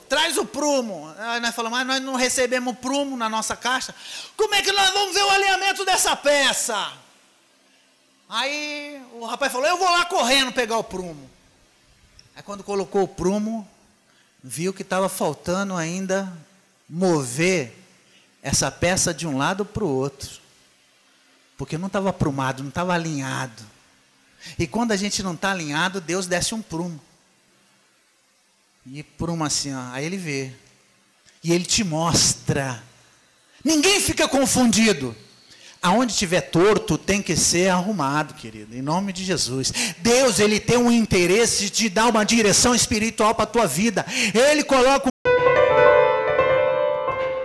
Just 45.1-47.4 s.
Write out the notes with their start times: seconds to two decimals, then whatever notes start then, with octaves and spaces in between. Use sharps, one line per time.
45.25 B4
45.38 B4
45.46 C5
45.56 D5
45.70 A4
45.77 B4
45.86 C5
46.28 D5
46.38 C5
46.50 D5
47.08 C5